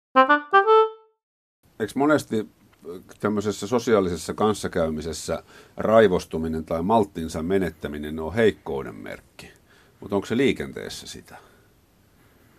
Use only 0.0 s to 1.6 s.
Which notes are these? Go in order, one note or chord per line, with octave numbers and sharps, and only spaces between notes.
C4
D4
G4
A4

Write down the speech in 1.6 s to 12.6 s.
Eikö monesti tämmöisessä sosiaalisessa kanssakäymisessä raivostuminen tai malttinsa menettäminen on heikkouden merkki, mutta onko se liikenteessä sitä?